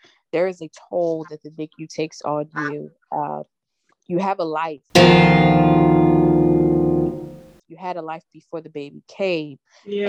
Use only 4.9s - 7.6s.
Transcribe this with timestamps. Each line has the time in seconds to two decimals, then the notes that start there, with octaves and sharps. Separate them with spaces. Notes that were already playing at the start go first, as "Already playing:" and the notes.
4.95 D2 B2 D#3 F3 F4